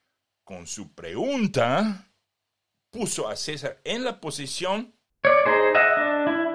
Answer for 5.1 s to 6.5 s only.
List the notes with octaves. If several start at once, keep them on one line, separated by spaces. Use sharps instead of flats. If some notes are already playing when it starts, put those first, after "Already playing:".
C#5 D5
D#4 G#4 C5
D#5 E5 F#5
D4
E4